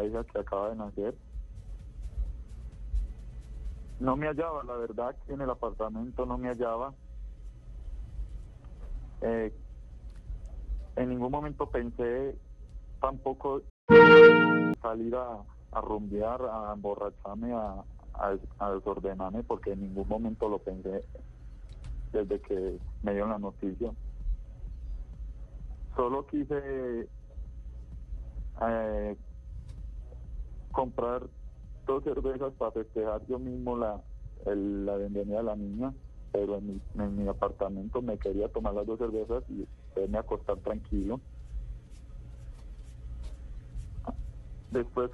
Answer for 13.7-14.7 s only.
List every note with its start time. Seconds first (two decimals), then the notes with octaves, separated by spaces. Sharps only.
13.90 F3 A#3 D#4 G#4 A#4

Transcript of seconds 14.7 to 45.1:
salir a, a rumbear, a emborracharme, a, a, a desordenarme, porque en ningún momento lo pensé desde que me dieron la noticia. Solo quise eh, comprar dos cervezas para festejar yo mismo la, el- la bienvenida de la niña, pero en mi, en mi apartamento me quería tomar las dos cervezas y a acostar tranquilo. Después,